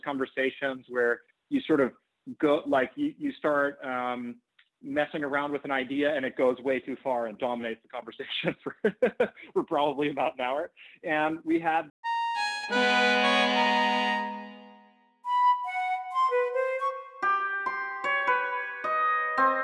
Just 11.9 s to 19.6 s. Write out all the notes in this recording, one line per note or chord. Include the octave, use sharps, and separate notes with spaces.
A#5
G#5
G#3 B3 B4
C#5
A#5
B5
F#5
C6
B4
C5
C#6
G4
C6
C#5
B4
D#5
C4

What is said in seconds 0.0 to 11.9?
conversations where you sort of go like you you start. Um, messing around with an idea and it goes way too far and dominates the conversation for, for probably about an hour. And we had